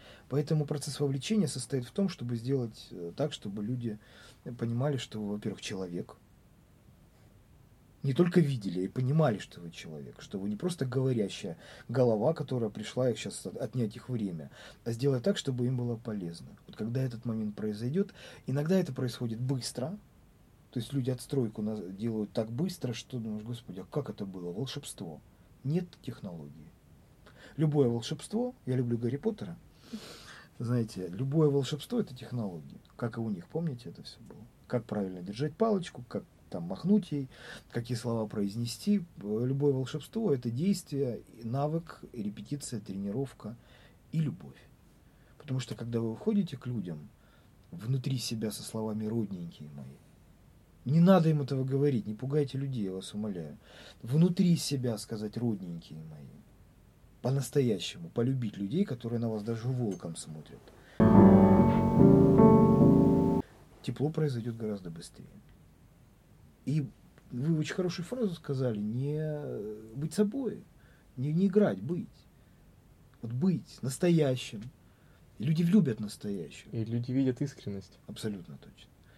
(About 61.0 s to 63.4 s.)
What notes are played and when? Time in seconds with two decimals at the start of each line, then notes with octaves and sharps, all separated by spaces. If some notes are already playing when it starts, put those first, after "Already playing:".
Already playing: A1 G2 F#3 A3
61.15 G2 F#3
61.57 F#1
61.97 E2 C#3 G3
62.38 F#1 A3
62.79 E2 C#3 G3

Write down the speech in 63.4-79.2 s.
Тепло произойдет гораздо быстрее. И вы очень хорошую фразу сказали, не быть собой, не, не играть, быть. Вот быть настоящим. И люди любят настоящего. И люди видят искренность. Абсолютно точно.